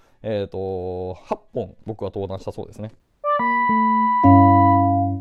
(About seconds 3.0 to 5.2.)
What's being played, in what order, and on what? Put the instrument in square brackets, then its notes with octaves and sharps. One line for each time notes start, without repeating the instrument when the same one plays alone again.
[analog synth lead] D5
[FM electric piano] A#3 [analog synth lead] B5
[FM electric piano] A3
[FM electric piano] G2 C#4 E4 [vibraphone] F5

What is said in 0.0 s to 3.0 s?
えっ、ー、と、8本僕は登壇したそうですね。